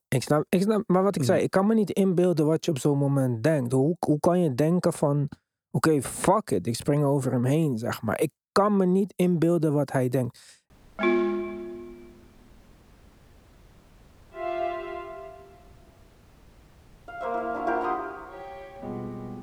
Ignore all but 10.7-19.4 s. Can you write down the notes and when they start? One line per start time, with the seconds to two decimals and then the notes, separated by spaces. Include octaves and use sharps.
10.99 G#3 B3 F4
14.33 F4 G4 E5 F5
17.08 F5
17.21 A#3 C5 E5
17.34 E4 F5
17.54 D4 E4 F#4
17.67 E4 F4 G4 A#4
17.81 F#5 A#5 C6 D#6
18.28 G4 C#5
18.82 F2 B2 G3 G#3 B3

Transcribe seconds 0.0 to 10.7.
Ik snap, ik snap, maar wat ik zei, ik kan me niet inbeelden wat je op zo'n moment denkt. Hoe, hoe kan je denken van, oké, fuck it, ik spring over hem heen, zeg maar. Ik kan me niet inbeelden wat hij denkt.